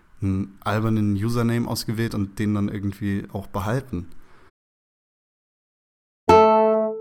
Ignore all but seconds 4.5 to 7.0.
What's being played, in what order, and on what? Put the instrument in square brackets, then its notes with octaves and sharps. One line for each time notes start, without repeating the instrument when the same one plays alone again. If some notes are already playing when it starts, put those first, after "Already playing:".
[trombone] A3 [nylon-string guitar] A4